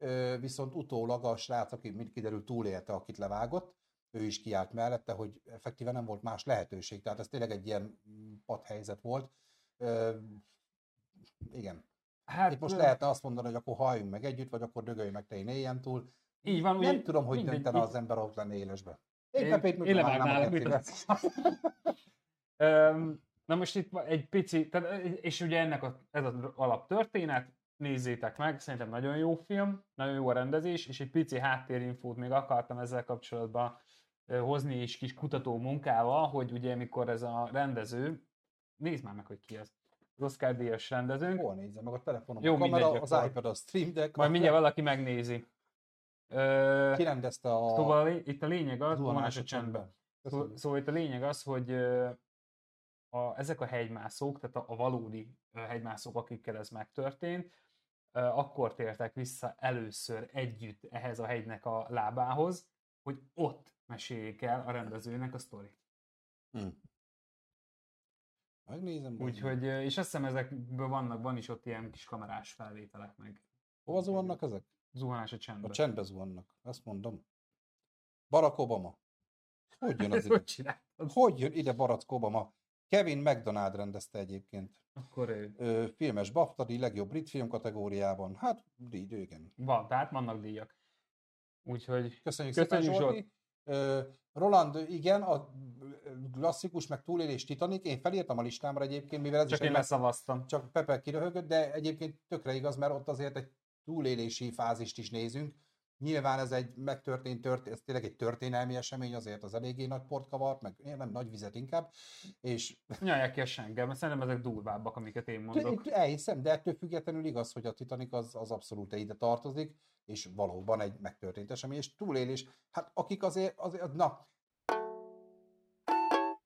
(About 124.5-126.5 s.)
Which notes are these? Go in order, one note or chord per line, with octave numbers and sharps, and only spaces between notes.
F#3 A3
E4 F#4 A5
E4 G4 C#5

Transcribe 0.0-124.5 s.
viszont utólag a srác, aki mind kiderül túlélte, akit levágott, ő is kiállt mellette, hogy effektíven nem volt más lehetőség. Tehát ez tényleg egy ilyen padhelyzet volt. Ö, igen. hát, Itt most lehetne azt mondani, hogy akkor halljunk meg együtt, vagy akkor dögölj meg te én éljen túl. Így van, Nem tudom, hogy mindegy, döntene az ember, ott lenne élesbe. Én, Én- én levágnálak, nem. Öm, Na most itt egy pici, tehát, és ugye ennek a, ez az alaptörténet, nézzétek meg, szerintem nagyon jó film, nagyon jó a rendezés, és egy pici háttérinfót még akartam ezzel kapcsolatban hozni, és kis kutató munkával, hogy ugye mikor ez a rendező, nézd már meg, hogy ki az, az Oscar díjas rendezőnk, Hol nézem meg a telefonom, Jó, a kamera, mindegy, az iPad, a Stream Deck. majd mindjárt valaki megnézi. Ö, Kirendezte a Szóval a lé- itt a lényeg az, zuhanás a a csendben. Szóval, szóval itt a lényeg az, hogy a, ezek a hegymászók, tehát a, a valódi hegymászók, akikkel ez megtörtént, akkor tértek vissza először együtt ehhez a hegynek a lábához, hogy ott meséljék el a rendezőnek a sztorit. Hm. Megnézem. Úgyhogy, és azt hiszem ezekből vannak, van is ott ilyen kis kamerás felvételek, meg Hova zuhannak ezek? Zuhanás a A csendben. csendbe zuhannak, azt mondom. Barack Obama. Hogy jön az ide? Hogy? Hogy jön ide Barack Obama? Kevin McDonald rendezte egyébként. Akkor ő. Ö, filmes BAFTA díj legjobb brit film kategóriában. Hát, díj, igen. Van, tehát vannak díjak. Úgyhogy Köszönjük, Köszönjük, szépen, Zsolti. Roland, igen, a klasszikus meg túlélés Titanic, én felírtam a listámra egyébként, mivel ez csak is én leszavaztam. csak Pepe kiröhögött, de egyébként tökre igaz, mert ott azért egy túlélési fázist is nézünk. Nyilván ez egy megtörtént, tört, ez tényleg egy történelmi esemény, azért az eléggé nagy port kavart, meg nem nagy vizet inkább, és Nyalják ki a sengel, mert szerintem ezek durvábbak, amiket én mondok. elhiszem, de ettől függetlenül igaz, hogy a Titanic az, az abszolút ide tartozik, és valóban egy megtörtént esemény, és túlélés, hát akik azért, azért na,